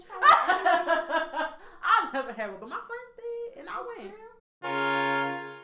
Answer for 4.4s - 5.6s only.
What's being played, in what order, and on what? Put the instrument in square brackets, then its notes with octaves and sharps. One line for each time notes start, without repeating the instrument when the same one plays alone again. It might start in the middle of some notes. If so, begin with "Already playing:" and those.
[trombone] C#3 [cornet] F4 [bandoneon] A#4 C#5 G#5